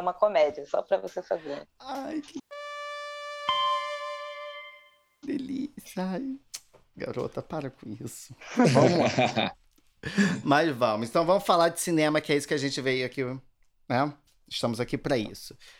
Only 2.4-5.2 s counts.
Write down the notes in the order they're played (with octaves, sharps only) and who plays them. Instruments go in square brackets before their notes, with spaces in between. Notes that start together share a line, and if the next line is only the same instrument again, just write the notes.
[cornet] D5
[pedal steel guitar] C6